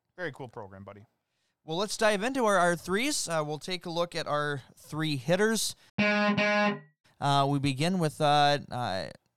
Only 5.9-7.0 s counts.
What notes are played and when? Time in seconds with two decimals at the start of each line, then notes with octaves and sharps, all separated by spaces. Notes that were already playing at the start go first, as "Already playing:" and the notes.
5.99 G#3
6.38 G#3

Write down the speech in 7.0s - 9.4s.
Uh, we begin with uh, uh